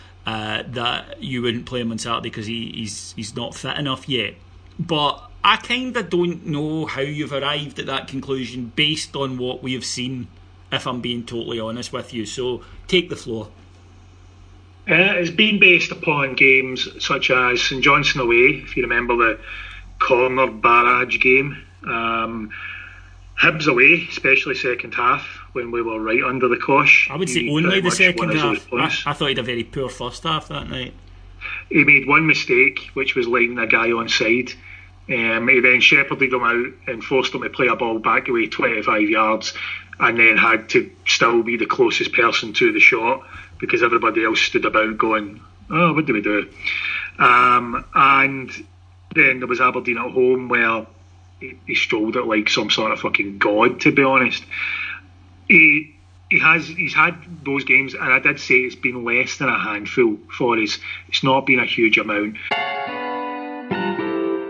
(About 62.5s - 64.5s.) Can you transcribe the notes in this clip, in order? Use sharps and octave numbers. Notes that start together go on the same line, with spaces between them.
G#4 C#5 F5 F#5 A5
B3 D4 B4
G3 F4 A5 A#5 F#6
E4 G4 A4 C5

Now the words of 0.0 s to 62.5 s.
uh, that you wouldn't play him on Saturday because he, he's he's not fit enough yet. But I kind of don't know how you've arrived at that conclusion based on what we have seen. If I'm being totally honest with you, so take the floor. Uh, it's been based upon games such as St Johnstone away, if you remember the corner barrage game. Um, Hibs away, especially second half when we were right under the cosh. I would say only the second half. I, I, thought he had a very poor first half that night. He made one mistake, which was lining a guy on side. Um, he then shepherded him out and forced him to play a ball back away 25 yards, and then had to still be the closest person to the shot because everybody else stood about going, oh, what do we do? Um, and then there was Aberdeen at home where he, he strolled it like some sort of fucking god, to be honest. He he has he's had those games, and I did say it's been less than a handful for us. It's not been a huge amount.